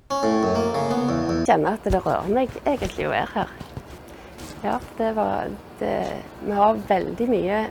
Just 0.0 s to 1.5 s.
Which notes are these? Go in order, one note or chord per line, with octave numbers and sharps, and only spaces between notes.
C#4
A2
F#2
A#3
C#3
B3
E2
E2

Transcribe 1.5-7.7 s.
kjenner at det rører meg egentlig å være her. Ja, det var det, Vi har veldig mye